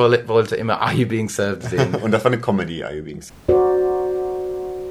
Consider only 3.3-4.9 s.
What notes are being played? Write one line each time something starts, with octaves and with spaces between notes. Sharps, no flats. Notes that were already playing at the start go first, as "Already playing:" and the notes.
F#4 A#4 C5 D5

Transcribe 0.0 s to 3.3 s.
wolle, wollte immer Are You Being Served sehen. Und das war eine Comedy übrigens.